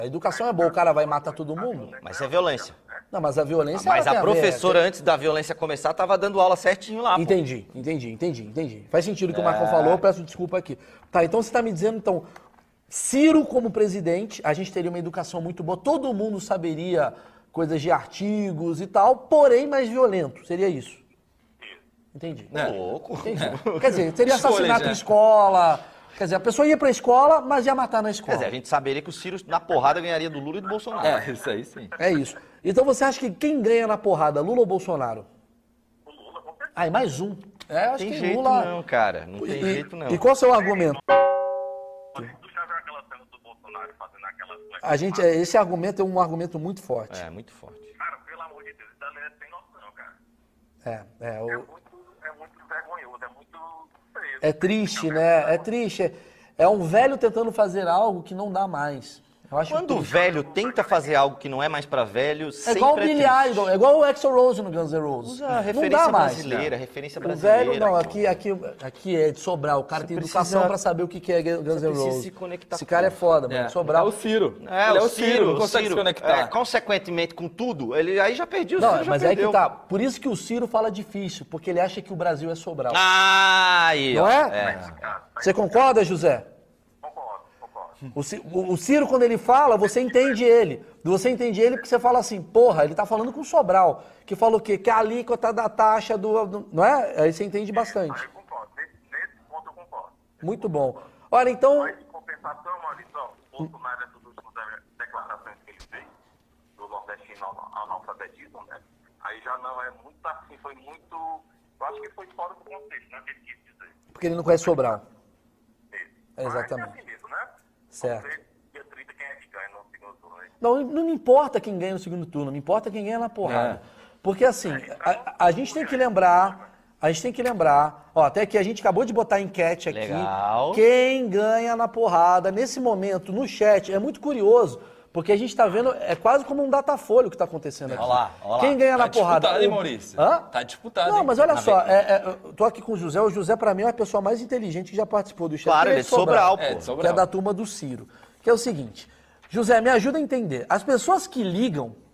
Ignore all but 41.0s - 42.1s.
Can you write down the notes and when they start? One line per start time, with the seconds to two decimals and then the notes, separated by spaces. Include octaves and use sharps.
41.09 G4 C#5 G5 B5 D#6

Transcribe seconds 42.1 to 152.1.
Tu já viu aquela cena do Bolsonaro fazendo aquela... A gente, esse argumento é um argumento muito forte. É, muito forte. Cara, pelo amor de Deus, isso ali é sem noção, cara. É, é, É o- muito, é muito vergonhoso, é muito... feio. é triste, né? É triste. É um velho tentando fazer algo que não dá mais. Eu acho Quando o velho tenta fazer algo que não é mais pra velho, É sempre igual o é Billy triste. Idol, é igual o Axl Rose no Guns N' Roses. Usa a não referência dá mais. brasileira, referência O brasileira. velho, não, aqui, aqui, aqui é de Sobral. O cara tem precisa- educação pra saber o que é Guns N' Roses. se conectar Esse cara é foda, mano. É, Sobral. É o Ciro. É, ele é o o Ciro, não o consegue Ciro, se conectar. é, consequentemente com tudo, ele aí já perdi o Não, Ciro já mas é perdeu. que tá. Por isso que o Ciro fala difícil, porque ele acha que o Brasil é Sobral. Ah, aí, Não ó. é? Você concorda, José? O o, o Ciro, quando ele fala, você entende ele. Você entende ele porque você fala assim, porra, ele tá falando com o Sobral, que fala o quê? Que a alíquota da taxa do. do- não é? Aí você entende bastante. Aí eu concordo. Nesse, nesse ponto eu concordo. Muito bom. Olha, então. Mas em compensação, Maurício, Bolsonaro, essas últimas de- declarações que ele fez do nordestino analfabetismo, né? Aí já não é muito assim, foi muito. Eu acho que foi fora do contexto, né? Que ele quis dizer. Porque ele não conhece Sobral. Isso. Exatamente. Certo. Dia 30 quem é que ganha no segundo turno. Não, não me importa quem ganha no segundo turno, me importa quem ganha na porrada. Porque assim, a, a gente tem que lembrar, a gente tem que lembrar, ó, até que a gente acabou de botar a enquete aqui, Legal. quem ganha na porrada nesse momento no chat, é muito curioso, porque a gente tá vendo, é quase como um datafolha o que tá acontecendo aqui. Olha lá, olha lá. Quem ganha Tá na porrada? disputado, hein, Maurício? Hã? Tá disputado, Não, mas olha só, é, é, eu tô aqui com o José, o José pra mim é a pessoa mais inteligente que já participou do chat. Claro, Ele é de Sobral, pô. É, de que Sobral. é da turma do Ciro. Que é o seguinte, José, me ajuda a entender. As pessoas que ligam